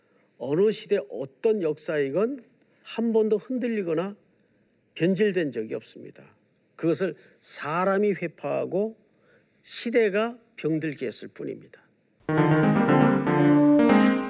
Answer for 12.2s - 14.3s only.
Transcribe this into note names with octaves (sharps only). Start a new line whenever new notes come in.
D#3
D3 F3
D#3
G#3 C4
G3 A#3
D3 F3 C4
G3 A#3
D3 F3
D4
A#3
G#3 C4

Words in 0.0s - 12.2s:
어느 시대 어떤 역사이건 한 번도 흔들리거나 변질된 적이 없습니다. 그것을 사람이 회파하고 시대가 병들게 했을 뿐입니다.